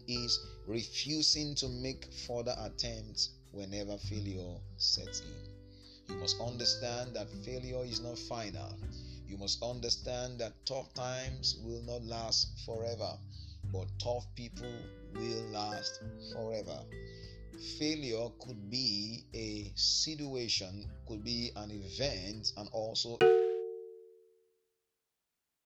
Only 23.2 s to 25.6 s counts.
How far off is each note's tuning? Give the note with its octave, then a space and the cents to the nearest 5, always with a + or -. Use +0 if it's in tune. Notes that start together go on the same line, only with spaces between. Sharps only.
F#4 +0 A4 +35 F#5 +0